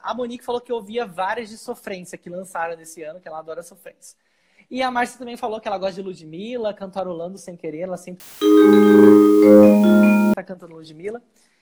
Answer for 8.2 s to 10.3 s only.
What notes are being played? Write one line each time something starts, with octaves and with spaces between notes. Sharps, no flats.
D#4 G#4
G#3 G4
G#4
D#4 G4
D#4 G#4
D#4
G#3 C5
A#3 D#5
F4
A#3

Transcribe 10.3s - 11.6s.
tá cantando Ludmilla.